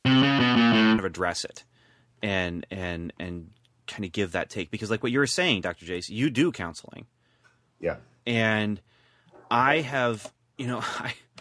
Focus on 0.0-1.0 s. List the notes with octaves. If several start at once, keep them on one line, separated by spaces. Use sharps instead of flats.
C3
C#3
B2
A#2
A2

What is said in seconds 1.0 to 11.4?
of address it and and and kind of give that take because like what you were saying dr jace you do counseling Yeah, and i have you know i